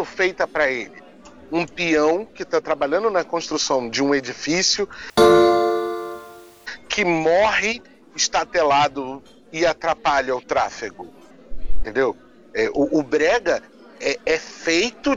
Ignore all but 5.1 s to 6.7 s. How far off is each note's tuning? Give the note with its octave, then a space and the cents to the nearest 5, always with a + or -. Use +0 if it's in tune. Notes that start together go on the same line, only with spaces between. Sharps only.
D4 +0 F4 +0 A4 +15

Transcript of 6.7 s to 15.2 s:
que morre estatelado e atrapalha o tráfego. Entendeu? É, o, o, Brega é, é feito